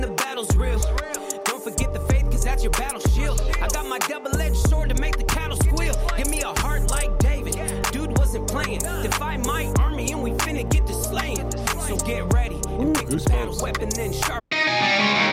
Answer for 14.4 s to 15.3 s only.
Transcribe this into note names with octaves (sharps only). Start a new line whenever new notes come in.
D#4 D#5
B2 G#5
G3
G#3 C#5
D#2